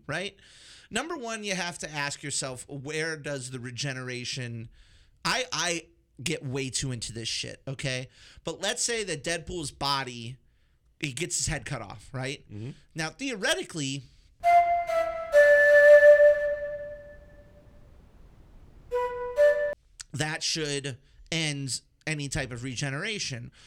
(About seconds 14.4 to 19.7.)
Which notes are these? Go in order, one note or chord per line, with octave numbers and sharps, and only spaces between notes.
F5
E5
D5
B4
D5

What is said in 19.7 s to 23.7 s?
that should end any type of regeneration.